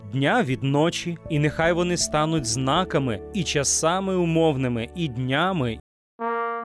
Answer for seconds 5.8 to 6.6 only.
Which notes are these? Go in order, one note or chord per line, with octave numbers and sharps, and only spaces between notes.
A#3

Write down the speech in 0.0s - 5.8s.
дня від ночі, і нехай вони стануть знаками і часами умовними, і днями,